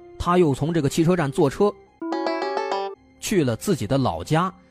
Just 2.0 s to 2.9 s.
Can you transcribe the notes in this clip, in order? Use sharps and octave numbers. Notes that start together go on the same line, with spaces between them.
E4
C#4 F#4
E4
C#4 G4
A4
G3